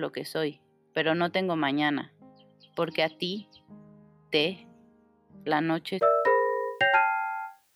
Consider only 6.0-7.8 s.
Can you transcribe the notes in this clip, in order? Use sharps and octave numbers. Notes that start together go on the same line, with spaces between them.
A#4 D5 E5 E6
G#4 A#4 C5 B5 A#6
C#5 G5 G6 A#6 C7 F7
G5 A5 F6 G#6 C7 D#7